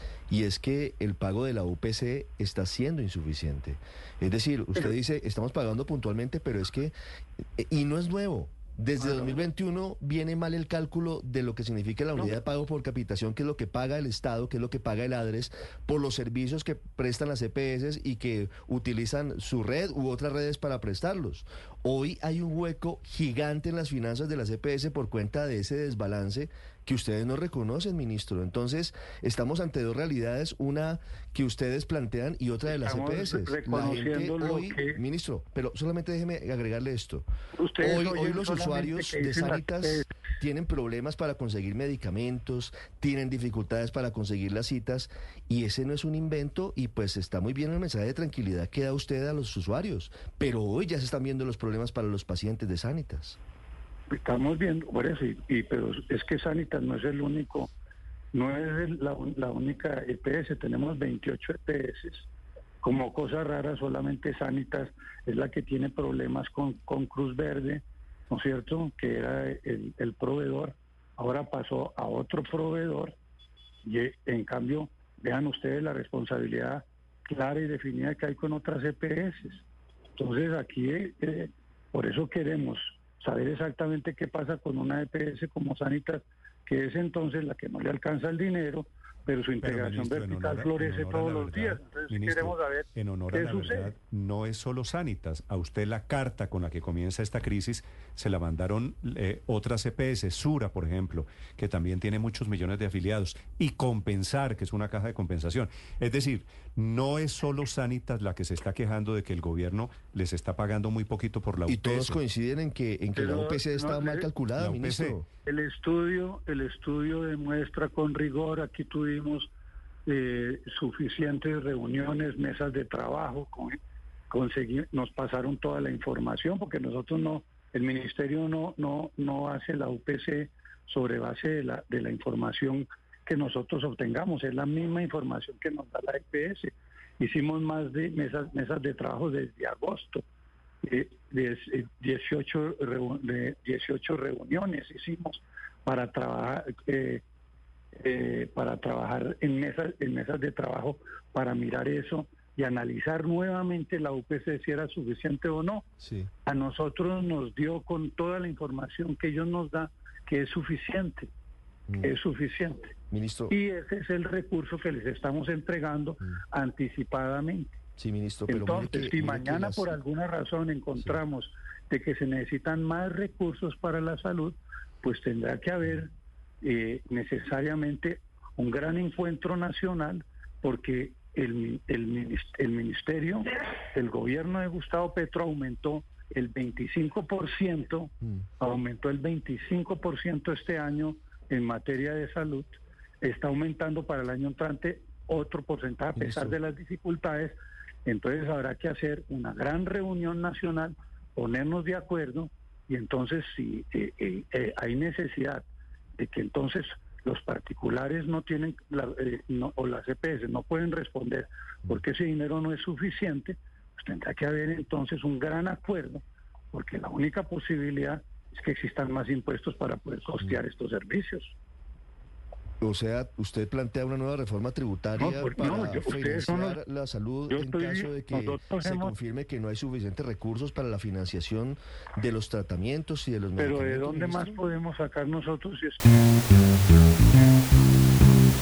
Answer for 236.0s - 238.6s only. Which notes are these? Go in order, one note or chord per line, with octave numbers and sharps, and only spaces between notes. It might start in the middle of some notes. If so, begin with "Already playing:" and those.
A#2
G2
E2
A1
C3
C2
C2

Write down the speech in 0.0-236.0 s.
y es que el pago de la UPC está siendo insuficiente. Es decir, usted dice, estamos pagando puntualmente, pero es que, y no es nuevo, desde 2021 viene mal el cálculo de lo que significa la unidad de pago por capitación, que es lo que paga el Estado, que es lo que paga el ADRES, por los servicios que prestan las EPS y que utilizan su red u otras redes para prestarlos. Hoy hay un hueco gigante en las finanzas de las EPS por cuenta de ese desbalance que ustedes no reconocen, ministro. Entonces, estamos ante dos realidades, una que ustedes plantean y otra de las EPS. La gente hoy, ministro, pero solamente déjeme agregarle esto. hoy, hoy los usuarios de Sanitas tienen problemas para conseguir medicamentos, tienen dificultades para conseguir las citas y ese no es un invento y pues está muy bien el mensaje de tranquilidad que da usted a los usuarios, pero hoy ya se están viendo los problemas para los pacientes de Sanitas. Estamos viendo, por eso, y, pero es que Sanitas no es el único, no es la, única EPS, tenemos 28 EPS. Como cosa rara, solamente Sanitas es la que tiene problemas con, con Cruz Verde, ¿no es cierto?, que era el, proveedor, ahora pasó a otro proveedor y en cambio, vean ustedes la responsabilidad clara y definida que hay con otras EPS. Entonces aquí, eh, por eso queremos saber exactamente qué pasa con una EPS como Sanitas, que es entonces la que no le alcanza el dinero, pero su integración vertical florece todos los días. Entonces queremos saber en honor a la Verdad, no es solo Sanitas. A usted la carta con la que comienza esta crisis se la mandaron eh, otras EPS, Sura, por ejemplo, que también tiene muchos millones de afiliados, y Compensar, que es una caja de compensación. Es decir, no es solo Sanitas la que se está quejando de que el gobierno les está pagando muy poquito por la UPC. Y todos coinciden en que, en que la UPC está mal calculada, ministro. El estudio, el estudio demuestra con rigor, aquí eh, suficientes reuniones, mesas de trabajo, con, nos pasaron toda la información, porque nosotros no, el ministerio no, no, no hace la UPC sobre base de la, de la información que nosotros obtengamos, es la misma información que nos da la EPS. Hicimos más de mesas, mesas de trabajo desde agosto, eh, 18, de 18 reuniones hicimos para trabajar eh, eh, para trabajar en mesas, en mesas de trabajo para mirar eso y analizar nuevamente la UPC si era suficiente o no. A nosotros nos dio con toda la información que ellos nos dan que es suficiente, mm. es suficiente. Ministro. Y ese es el recurso que les estamos entregando mm. anticipadamente. Sí, ministro. Entonces, si mañana por alguna razón encontramos de que se necesitan más recursos para la salud, pues tendrá que haber eh, necesariamente un gran encuentro nacional porque el, el, el ministerio, el gobierno de Gustavo Petro aumentó el 25%, mm. aumentó el 25% este año en materia de salud, está aumentando para el año entrante otro porcentaje a pesar de las dificultades, entonces habrá que hacer una gran reunión nacional, ponernos de acuerdo y entonces si eh, eh, hay necesidad de que entonces los particulares no tienen, eh, o las EPS no pueden responder porque ese dinero no es suficiente, pues tendrá que haber entonces un gran acuerdo, porque la única posibilidad es que existan más impuestos para poder costear estos servicios. O sea, usted plantea una nueva reforma tributaria para financiar la salud en caso de que se confirme que no hay suficientes recursos para la financiación de los tratamientos y de los Pero ¿de dónde más podemos sacar nosotros si es